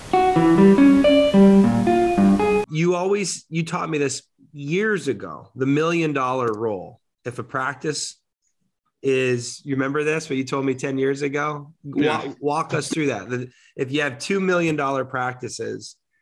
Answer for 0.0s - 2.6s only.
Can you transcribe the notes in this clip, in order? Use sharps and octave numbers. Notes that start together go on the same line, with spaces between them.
F#4
E3
G3
C#4
D5
G3
A#2
F4
G2
G#4